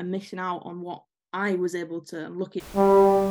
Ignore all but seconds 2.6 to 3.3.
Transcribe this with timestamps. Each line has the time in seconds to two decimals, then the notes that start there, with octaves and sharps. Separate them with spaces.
2.76 G3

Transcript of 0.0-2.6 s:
missing out on what I was able to, I'm lucky